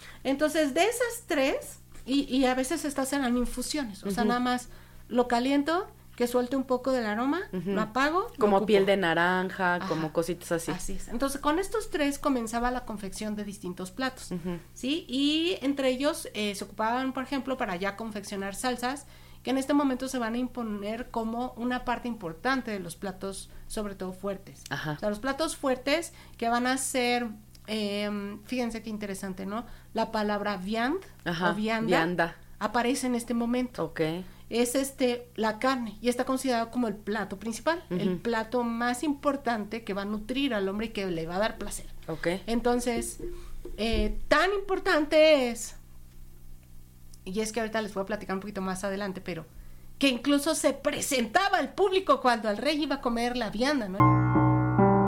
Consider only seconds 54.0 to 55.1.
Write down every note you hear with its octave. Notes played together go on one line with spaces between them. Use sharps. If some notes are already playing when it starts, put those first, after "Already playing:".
Already playing: B1 C6
B1
G3